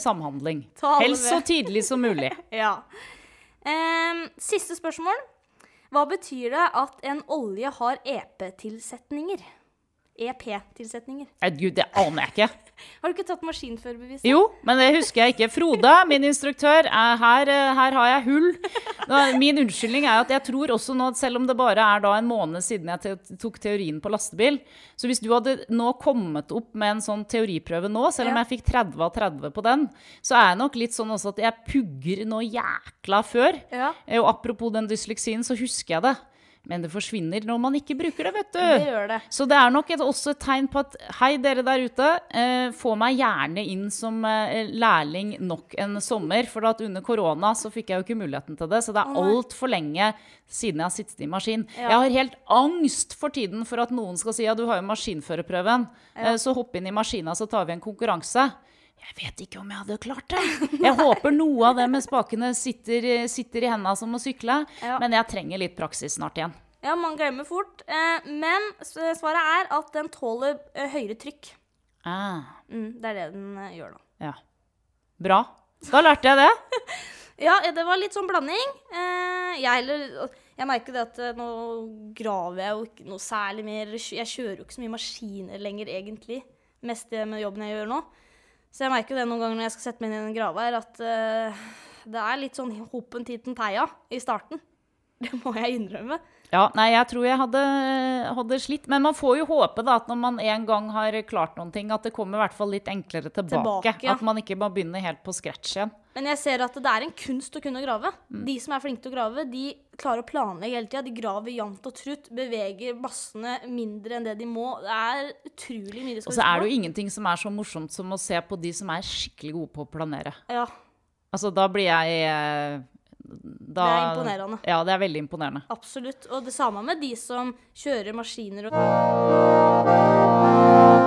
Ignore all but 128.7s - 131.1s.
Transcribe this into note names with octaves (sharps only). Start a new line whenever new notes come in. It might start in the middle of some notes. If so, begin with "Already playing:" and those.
A#2 F3 A#3 D#4
D#4
A#2 F3 A#3 D#4 G4
C4 F4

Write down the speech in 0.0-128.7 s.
samhandling. Helst så tidlig som mulig. ja. Um, siste spørsmål. Hva betyr det at en olje har EP-tilsetninger? EP-tilsetninger. Nei, gud, det aner jeg ikke. Har du ikke tatt maskinførerbevis? Jo, men det husker jeg ikke. Frode, min instruktør, er her, eh, her har jeg hull. Min unnskyldning er at jeg tror også nå, selv om det bare er da en måned siden jeg tok teorien på lastebil, så hvis du hadde nå kommet opp med en sånn teoriprøve nå, selv om jeg fikk 30 av 30 på den, så er jeg nok litt sånn også at jeg pugger noe jækla før. Ja, Eh, Og apropos den dysleksien, så husker jeg det. Men det forsvinner når man ikke bruker det, vet du. det gjør det. Så det er nok et, også et tegn på at hei, dere der ute, eh, få meg gjerne inn som eh, lærling nok en sommer. For at under korona så fikk jeg jo ikke muligheten til det, så det er altfor lenge siden jeg har sittet i maskin. Ja. Jeg har helt angst for tiden for at noen skal si ja, du har jo maskinførerprøven, eh, så hopp inn i maskina, så tar vi en konkurranse. Jeg vet ikke om jeg hadde klart det. Jeg håper noe av det med spakene sitter, sitter i hendene som å sykle, Ja. men jeg trenger litt praksis snart igjen. Ja, man glemmer fort. Eh, men svaret er at den tåler eh, høyere trykk. Ah. Mm, det er det den eh, gjør, nå. Ja. Bra. Da lærte jeg det. Ja, det var litt sånn blanding. Jeg, heller, jeg merker det at nå graver jeg jo ikke noe særlig mer. Jeg kjører jo ikke så mye maskiner lenger, egentlig. Mest det med jobben jeg gjør nå. Så jeg merker jo det noen ganger når jeg skal sette meg inn i en gravær, at uh, det er litt sånn hoppen titten teia i starten. Det må jeg innrømme. Ja, nei, jeg tror jeg hadde, hadde slitt. Men man får jo håpe da, at når man en gang har klart noen ting, at det kommer i hvert fall litt enklere tilbake. Tilbake, ja. At man ikke bare begynner helt på scratch igjen. Men jeg ser at det er en kunst å kunne grave. Mm. De som er flinke til å grave, de klarer å planlegge hele tida. De graver jevnt og trutt, beveger bassene mindre enn det de må. Det er utrolig mye de skal Og så er det jo ingenting som er så morsomt som å se på de som er skikkelig gode på å planere. Ja, Altså, da blir jeg eh, da, Det er imponerende. Ja, det er veldig imponerende. absolutt. Og det samme med de som kjører maskiner